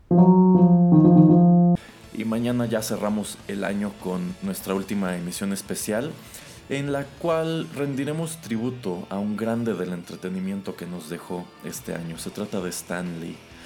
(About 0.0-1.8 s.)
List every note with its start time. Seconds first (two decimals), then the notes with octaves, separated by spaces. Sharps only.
0.11 F3
0.18 F#3
0.55 F3
0.92 D#3
1.04 F3
1.15 D#3
1.29 F3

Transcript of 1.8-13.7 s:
Y mañana ya cerramos el año con nuestra última emisión especial en la cual rendiremos tributo a un grande del entretenimiento que nos dejó este año. Se trata de Stanley.